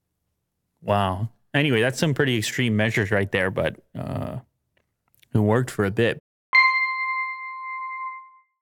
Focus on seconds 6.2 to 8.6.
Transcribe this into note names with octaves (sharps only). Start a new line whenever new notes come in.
C6 C7